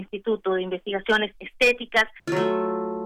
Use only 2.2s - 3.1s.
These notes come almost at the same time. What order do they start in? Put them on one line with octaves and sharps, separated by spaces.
F4 F#3 A3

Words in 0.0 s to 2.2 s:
Instituto de Investigaciones Estéticas